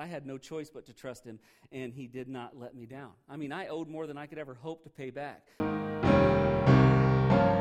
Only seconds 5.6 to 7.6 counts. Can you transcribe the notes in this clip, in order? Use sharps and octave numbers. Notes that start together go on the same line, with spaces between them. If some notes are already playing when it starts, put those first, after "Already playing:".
Already playing: G#2 D#3 A#3 D#4
F1 D#2 D#3 G3 C#4
C2 C3 D#3
G2 F3 A#3 C#4 F4